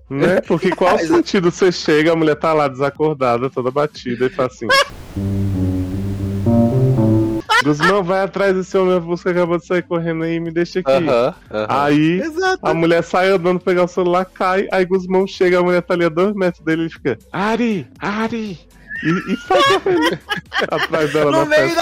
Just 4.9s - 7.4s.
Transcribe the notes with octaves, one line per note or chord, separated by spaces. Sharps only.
G2
F#2
G2
G2
A#2
C3
A2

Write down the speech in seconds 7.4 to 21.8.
Guzmão, vai atrás desse homem avulso que acabou de sair correndo aí e me deixa aqui. Uhum. Aí, Exato. a mulher sai andando, pegar o celular, cai, aí Guzmão chega, a mulher tá ali a dois metros dele e fica: Ari, Ari, e, e sai correndo atrás dela No meio festa.